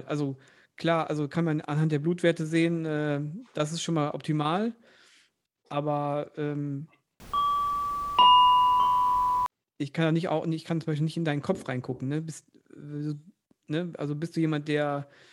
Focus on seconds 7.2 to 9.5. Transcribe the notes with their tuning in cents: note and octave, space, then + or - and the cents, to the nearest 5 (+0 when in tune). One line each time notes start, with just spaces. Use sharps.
D6 -30
B5 +10
C#6 -25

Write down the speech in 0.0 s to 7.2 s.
Also klar, also kann man anhand der Blutwerte sehen, äh, das ist schon mal optimal. Aber ähm,